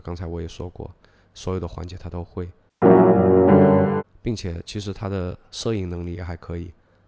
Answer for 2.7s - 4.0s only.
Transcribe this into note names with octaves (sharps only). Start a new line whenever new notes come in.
A#1 F#2 A#2 G3 A#3 E4
F#2
G2 D3 G3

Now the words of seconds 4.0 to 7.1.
并且其实他的摄影能力也还可以，